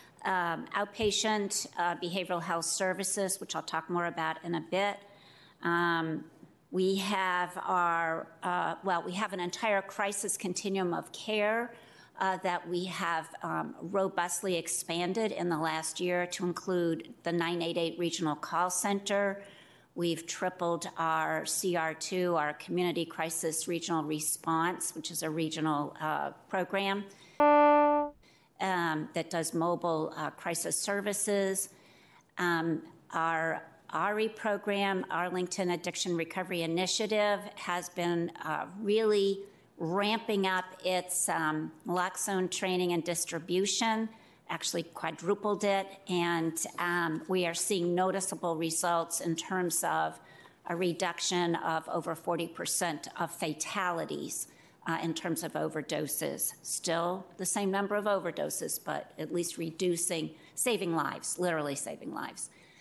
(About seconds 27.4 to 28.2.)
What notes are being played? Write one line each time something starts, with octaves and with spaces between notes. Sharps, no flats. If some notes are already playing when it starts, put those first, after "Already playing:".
Already playing: D4